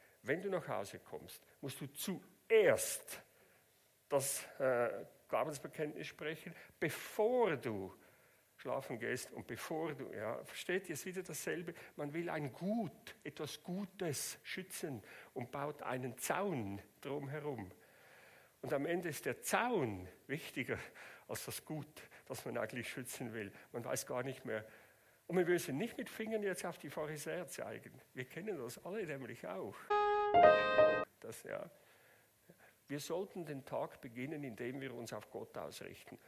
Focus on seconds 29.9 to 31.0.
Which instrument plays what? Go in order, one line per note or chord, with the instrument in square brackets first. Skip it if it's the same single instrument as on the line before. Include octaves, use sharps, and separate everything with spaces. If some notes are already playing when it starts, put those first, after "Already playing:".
Already playing: [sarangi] G#4
[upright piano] F5
[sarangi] C5 [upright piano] D#5
[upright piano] D#5